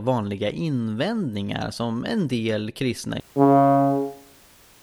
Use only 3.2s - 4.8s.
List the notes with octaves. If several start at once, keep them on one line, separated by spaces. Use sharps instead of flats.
C#3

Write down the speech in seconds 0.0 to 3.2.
vanliga invändningar som en del kristna,